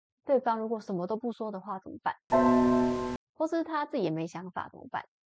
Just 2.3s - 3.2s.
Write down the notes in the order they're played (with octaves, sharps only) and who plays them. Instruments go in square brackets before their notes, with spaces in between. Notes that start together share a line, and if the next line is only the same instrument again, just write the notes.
[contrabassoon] B2 [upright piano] C5 E5 A5